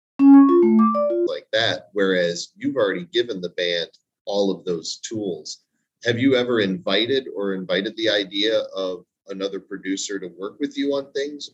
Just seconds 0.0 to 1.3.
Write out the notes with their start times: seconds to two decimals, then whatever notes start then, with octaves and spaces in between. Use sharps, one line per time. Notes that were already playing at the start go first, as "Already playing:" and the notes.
0.19 C#4
0.34 C#6
0.49 F4
0.63 A3
0.79 D6
0.95 D5
1.10 F4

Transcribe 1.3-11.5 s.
like that whereas you've already given the band all of those tools have you ever invited or invited the idea of another producer to work with you on things,